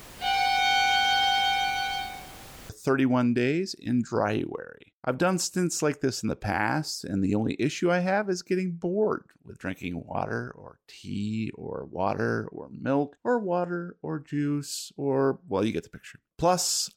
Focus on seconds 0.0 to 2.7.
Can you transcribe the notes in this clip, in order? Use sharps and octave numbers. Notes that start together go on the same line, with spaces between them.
F#5 G5